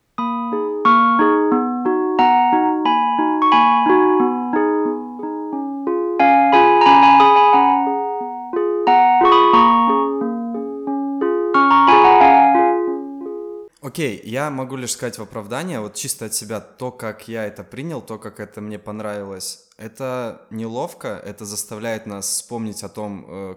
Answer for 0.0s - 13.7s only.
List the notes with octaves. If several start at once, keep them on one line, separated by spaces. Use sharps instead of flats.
A#3 B5 D#6
D#4 G#4
A#3 C#6 F6
D#4 G#4
B3
D#4 F#4
B3 F#5 A#5
D#4 F#4
A#3 G#5 B5
D#4 F#4
C#6
A#3 G#5 B5
D#4 F#4
B3
D#4 G#4
B3
D#4 G#4
C#4
F4 G#4
C#4 F5 G#5
F4 G#4 G#5 B5
A#5
C#4 G#5 B5
G#5 B5
G#4 B5 D#6
G#5 B5
C#4 F#5 A#5
G#4
B3
F4 G#4
B3 F#5 A#5
F4 G#4 C#6
B5 D#6
A#3 A#5 C#6
C#4 G#4
A#3
C#4 G#4
C#4
F4 G#4
C#4 C#6 F6
A#5 C#6
F4 G#4 G#5 B5
F#5 A#5
C#4 F5 G#5
F4 G#4
C#4
F4 G#4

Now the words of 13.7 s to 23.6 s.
Окей, я могу лишь сказать в оправдание, вот чисто от себя, то, как я это принял, то, как это мне понравилось, это неловко, это заставляет нас вспомнить о том, э,